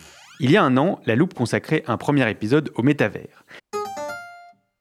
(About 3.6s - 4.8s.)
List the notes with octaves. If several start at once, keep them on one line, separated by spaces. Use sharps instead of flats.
G#4
G5
D4
F5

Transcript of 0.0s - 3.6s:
Il y a un an, la loupe consacrait un premier épisode au métavers.